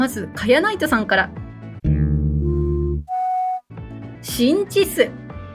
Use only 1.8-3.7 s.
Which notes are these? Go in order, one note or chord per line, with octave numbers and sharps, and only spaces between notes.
D2 D#3
F4
F#5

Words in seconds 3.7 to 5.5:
シンチス。